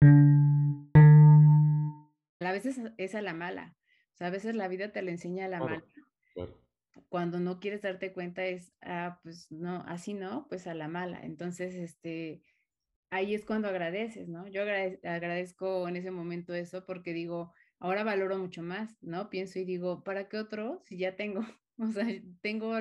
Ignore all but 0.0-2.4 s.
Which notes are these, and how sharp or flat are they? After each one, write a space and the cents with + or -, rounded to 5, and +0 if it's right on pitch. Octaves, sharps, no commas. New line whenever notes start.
D3 -25
D3 +45